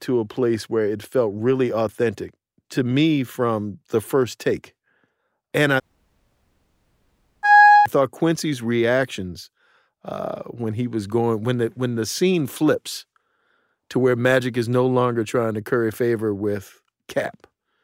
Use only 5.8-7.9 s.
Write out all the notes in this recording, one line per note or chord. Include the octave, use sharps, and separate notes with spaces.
G#5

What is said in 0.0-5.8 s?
to a place where it felt really authentic to me from the first take. And I